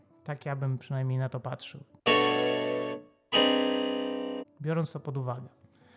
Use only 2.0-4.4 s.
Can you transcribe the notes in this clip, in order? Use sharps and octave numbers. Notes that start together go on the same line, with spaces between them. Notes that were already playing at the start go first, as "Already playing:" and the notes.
G2 B2 A3 F#4 C#5 E5
G2 C4 D#4 G#4 B5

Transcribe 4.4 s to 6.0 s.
biorąc to pod uwagę.